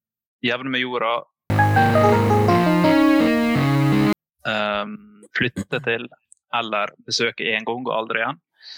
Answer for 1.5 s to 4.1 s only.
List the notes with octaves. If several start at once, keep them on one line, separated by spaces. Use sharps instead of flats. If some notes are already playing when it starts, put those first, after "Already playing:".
Already playing: G#2 D#3
G#5
A#3 G5
D#5
G#4
G#2 A#4
G#4
F3 F4
D#4
C#4 D#4
A#3
C#3
G#3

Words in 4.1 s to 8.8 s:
um, flytte til eller besøke én gang og aldri igjen.